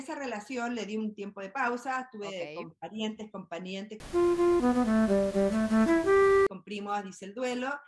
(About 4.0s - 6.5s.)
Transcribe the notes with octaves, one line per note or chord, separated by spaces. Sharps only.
F4
F4
B3
B3
A3
G3
G3
A3
A3
E4
G4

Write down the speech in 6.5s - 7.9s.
con primos, dice el duelo,